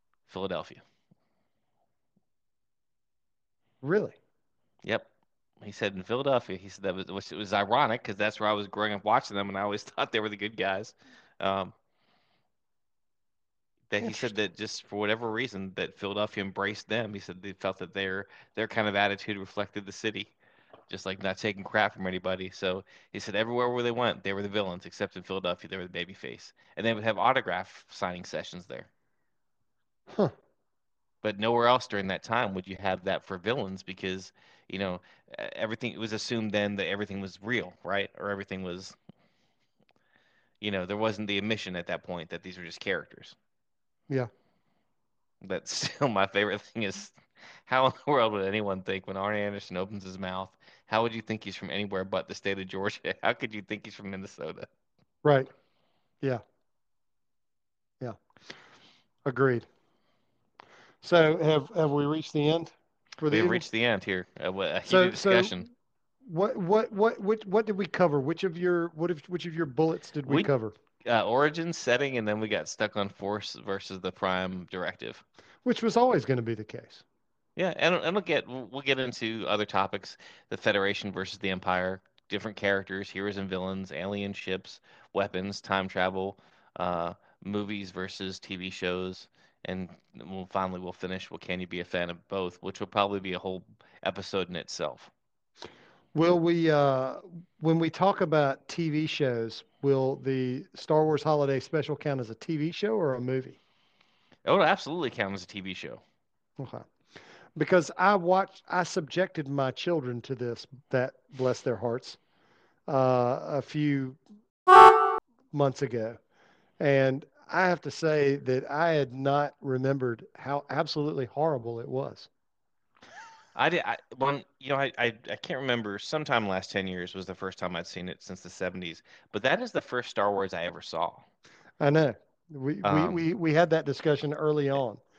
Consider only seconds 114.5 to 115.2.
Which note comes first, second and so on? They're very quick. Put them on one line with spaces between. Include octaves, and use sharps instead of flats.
F#4 G4 A4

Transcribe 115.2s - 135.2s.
months ago. And I have to say that I had not remembered how absolutely horrible it was. I did. I, when you know, I, I I can't remember. Sometime last ten years was the first time I'd seen it since the seventies. But that is the first Star Wars I ever saw. I know. We, Um, we, we, we had that discussion early on.